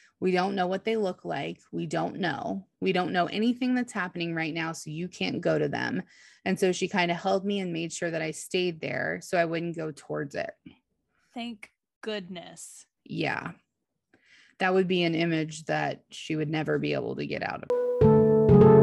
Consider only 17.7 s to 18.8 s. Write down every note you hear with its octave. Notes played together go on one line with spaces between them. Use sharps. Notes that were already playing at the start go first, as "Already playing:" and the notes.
Already playing: B4
D3 A3 A4
C#3 F#3 A3 G#4
A4